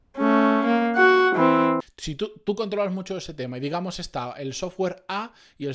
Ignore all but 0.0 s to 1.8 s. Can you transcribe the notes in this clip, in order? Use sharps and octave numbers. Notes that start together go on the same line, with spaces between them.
A3 C#4
A#3
F#4 F#5
E3 C4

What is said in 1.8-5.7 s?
Si tú, tú controlas mucho ese tema y digamos está el software A y el